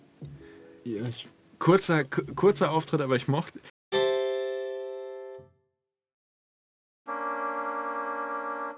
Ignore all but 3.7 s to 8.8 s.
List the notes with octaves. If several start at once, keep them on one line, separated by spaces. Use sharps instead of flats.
G4 A4 C5 E5 C6
A#3 C#4 D4